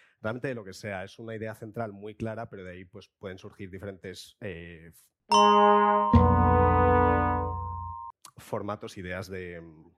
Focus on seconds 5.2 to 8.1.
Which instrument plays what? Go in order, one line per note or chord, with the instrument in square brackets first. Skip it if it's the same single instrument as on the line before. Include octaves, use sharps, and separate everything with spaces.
[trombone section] G#3 [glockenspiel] A#5 C6
[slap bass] B1 F2 A#3 [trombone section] D3 B3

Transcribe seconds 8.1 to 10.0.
formatos, ideas de